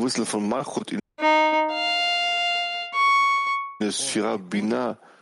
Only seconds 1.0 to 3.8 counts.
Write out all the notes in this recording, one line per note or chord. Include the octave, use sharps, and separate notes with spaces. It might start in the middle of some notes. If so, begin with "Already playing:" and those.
D#4
F5
C#6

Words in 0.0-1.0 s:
Wurzel von Malchut in